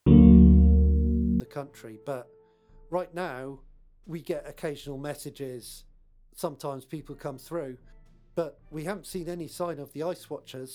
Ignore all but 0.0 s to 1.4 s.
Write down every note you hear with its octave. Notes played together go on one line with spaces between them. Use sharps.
D2 D3 F#3 A#3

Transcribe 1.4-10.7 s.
the country, but right now we get occasional messages. Sometimes people come through, but we haven't seen any sign of the Ice Watchers